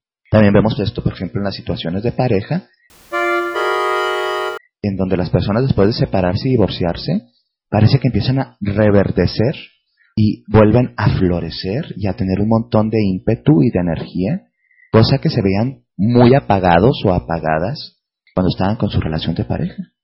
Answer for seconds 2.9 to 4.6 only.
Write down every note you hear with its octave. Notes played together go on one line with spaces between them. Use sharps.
F4 D5
F#4 G#4 A#4 D#5 B5